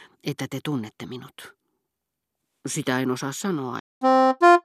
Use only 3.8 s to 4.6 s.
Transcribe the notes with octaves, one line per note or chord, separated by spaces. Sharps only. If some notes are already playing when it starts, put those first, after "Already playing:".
C4
F4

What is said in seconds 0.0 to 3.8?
että te tunnette minut. Sitä en osaa sanoa.